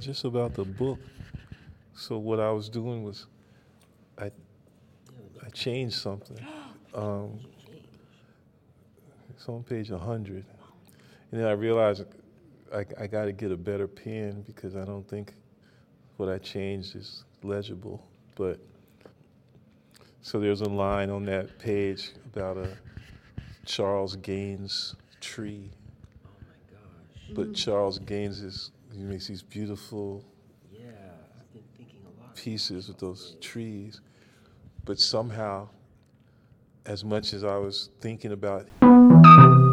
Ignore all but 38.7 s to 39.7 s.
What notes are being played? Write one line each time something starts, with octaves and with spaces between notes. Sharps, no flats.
B3
E3
D#6
C3